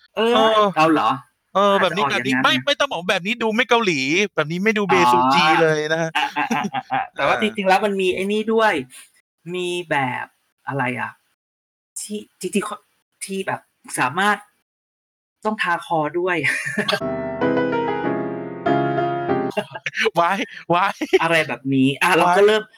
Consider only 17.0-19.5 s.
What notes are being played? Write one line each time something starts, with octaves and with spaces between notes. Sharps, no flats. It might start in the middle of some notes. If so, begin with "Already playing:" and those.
Already playing: E2 C3 D#3 G3 E5
C3 E3 G#3 C4 E4 B4
B4
A#4
G#4
C3 F3 G#3 C#4 E4
C#3 E3 G#3 C#4 E4 F4
F4
C3 F3 G#3 C#4 G4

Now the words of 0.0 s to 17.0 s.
เออเออเกาเหรอเออแบบนี้อาจจะแบบนี้ออกอย่างนั้นไม่ไม่ต้องบอกแบบนี้ดูไม่เกาหลีแบบนี้ไม่ดูเบสุจีอ๋อเลยนะฮะอะอะอะอะอะแต่ว่าเอจอริงๆแล้วมันมีไอ้นี่ด้วยมีแบบอะไรอะที่จริงๆที่แบบสามารถต้องทาคอด้วย